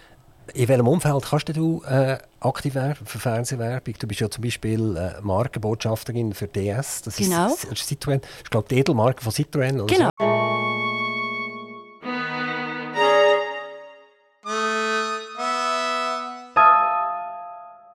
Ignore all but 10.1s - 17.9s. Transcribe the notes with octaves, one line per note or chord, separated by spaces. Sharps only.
A#2 G#3 A3 C#6
D#3 B3
C#4 G#4 D5 A#5
A3 D#6
B3 E5
E5 F5 A5 D#6 E6 G#6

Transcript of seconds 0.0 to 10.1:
In welchem Umfeld kannst du äh, aktiv werden für Fernsehwerbung? Du bist ja zum Beispiel äh, Markenbotschafterin für DS. Das genau. ist, ist Citroën. Ist glaube die Edelmarke von Citroën oder genau.